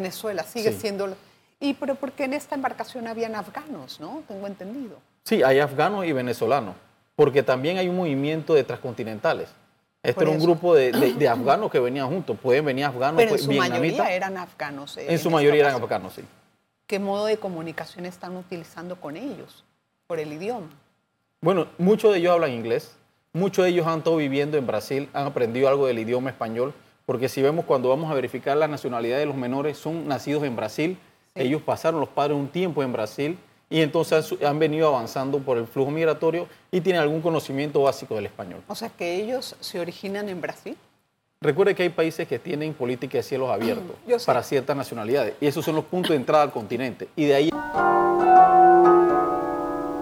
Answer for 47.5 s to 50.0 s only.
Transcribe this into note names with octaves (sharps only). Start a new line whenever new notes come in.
D4 A#5
D#3 G3 F4
B4 E5 F#5 A5
F3 F4 F#4 A4
E4 G#4 A4 B4
D3